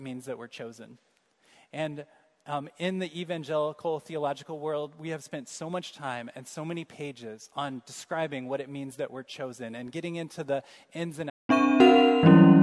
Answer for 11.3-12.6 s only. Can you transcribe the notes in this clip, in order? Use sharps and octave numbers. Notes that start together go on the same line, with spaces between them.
C4 D4 E5 C#6 D#7
C4 F#4 A#4 F5 F#5 F7
E3 F#3 G3 C#4 E4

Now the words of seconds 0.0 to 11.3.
means that we're chosen. And um, in the evangelical theological world, we have spent so much time and so many pages on describing what it means that we're chosen and getting into the ins and